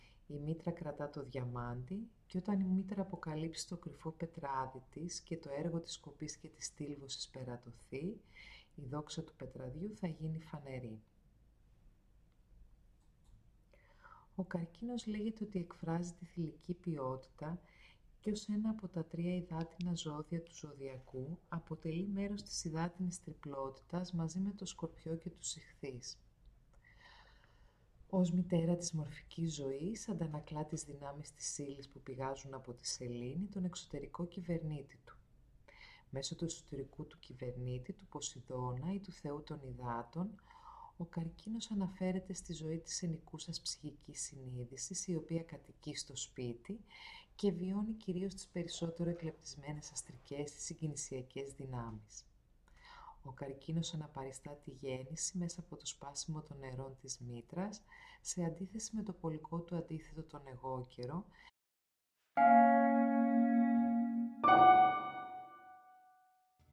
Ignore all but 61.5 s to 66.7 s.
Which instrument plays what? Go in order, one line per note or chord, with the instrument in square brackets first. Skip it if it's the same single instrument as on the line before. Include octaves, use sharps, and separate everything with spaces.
[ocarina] A#3 [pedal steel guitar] C#4 [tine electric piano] F5 [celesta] G#5
[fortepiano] F#5 D6